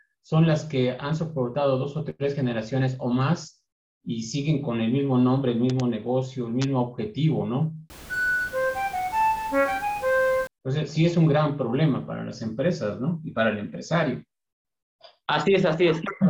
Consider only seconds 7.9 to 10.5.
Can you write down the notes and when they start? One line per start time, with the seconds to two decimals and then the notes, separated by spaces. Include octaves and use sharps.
8.10 F#6
8.52 C5
8.75 G5
8.93 F#5
9.12 A5
9.35 A5
9.51 C#4
9.67 G5
9.81 G#5
10.02 C5